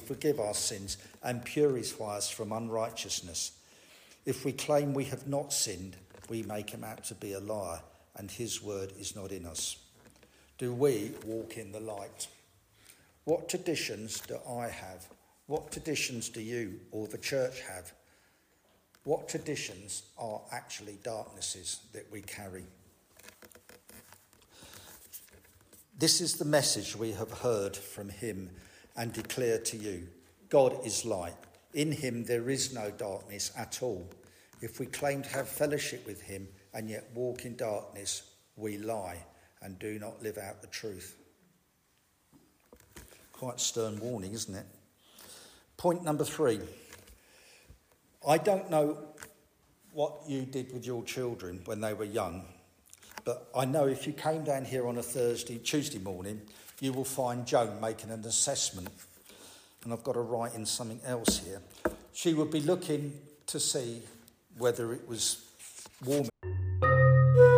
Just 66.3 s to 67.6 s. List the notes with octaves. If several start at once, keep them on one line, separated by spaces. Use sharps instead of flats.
F#2
C3 D#6 A#6
B4